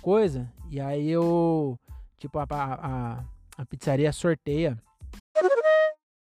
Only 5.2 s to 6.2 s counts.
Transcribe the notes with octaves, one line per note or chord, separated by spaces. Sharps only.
D#5
F#4
C#5
A#4
D#5